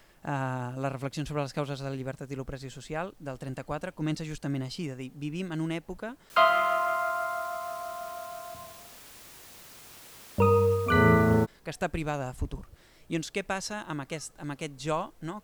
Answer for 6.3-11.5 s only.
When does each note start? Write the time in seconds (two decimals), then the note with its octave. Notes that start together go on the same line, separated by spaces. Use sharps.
6.36 E5 F5 C6 D#6 F6
10.38 G2 A#4 D#6
10.88 E2 A2 D6 F#6 B6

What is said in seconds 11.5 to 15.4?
que està privada de futur. I doncs què passa amb aquest, amb aquest jo no?